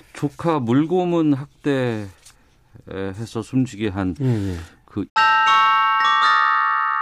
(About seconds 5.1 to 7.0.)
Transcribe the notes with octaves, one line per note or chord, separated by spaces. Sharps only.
A5 E6 G6 A#6 F7
C#6 E6 C#7 F7
D6 A#6
D#6 F6 A6 A#6